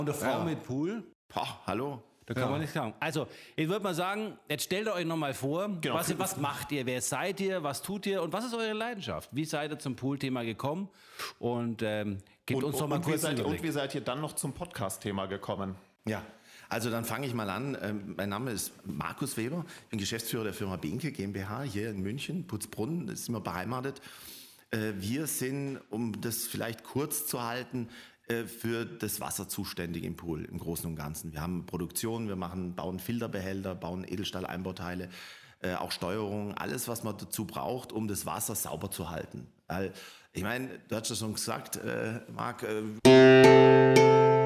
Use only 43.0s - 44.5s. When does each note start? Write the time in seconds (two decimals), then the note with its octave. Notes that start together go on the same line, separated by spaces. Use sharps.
43.05 C3
43.44 A4
43.96 A4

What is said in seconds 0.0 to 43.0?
Und eine Frau mit Pool. Boah, hallo. Da kann ja. man nicht sagen. Also, ich würde mal sagen, jetzt stellt ihr euch nochmal vor, genau. was, was, macht ihr, wer seid ihr, was tut ihr und was ist eure Leidenschaft? Wie seid ihr zum Pool-Thema gekommen? Und ähm, gebt und, uns doch mal kurz seid, Und wie seid ihr dann noch zum Podcast-Thema gekommen? Ja, also dann fange ich mal an. Ähm, mein Name ist Markus Weber, ich bin Geschäftsführer der Firma Binke GmbH hier in München, Putzbrunn, ist immer beheimatet. Äh, wir sind, um das vielleicht kurz zu halten, äh, für das Wasser zuständig im Pool im Großen und Ganzen. Wir haben Produktion, wir machen, bauen Filterbehälter, bauen Edelstahl-Einbauteile, äh, auch Steuerung, alles, was man dazu braucht, um das Wasser sauber zu halten. Weil, ich meine, du hast ja schon gesagt, äh, Marc, äh,